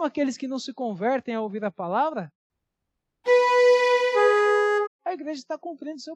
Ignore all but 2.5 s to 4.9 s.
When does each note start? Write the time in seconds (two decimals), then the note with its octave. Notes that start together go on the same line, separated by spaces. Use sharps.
3.27 B4
4.16 G#4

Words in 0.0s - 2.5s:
aqueles que não se convertem a ouvir a palavra,